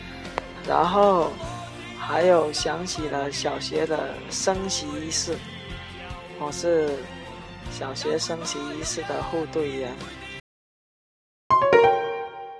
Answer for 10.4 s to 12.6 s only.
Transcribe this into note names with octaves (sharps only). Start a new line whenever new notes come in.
C6
C#5
A#4
G5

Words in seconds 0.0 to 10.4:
然后还有想起了小学的升旗仪式，我是小学升旗仪式的护队员，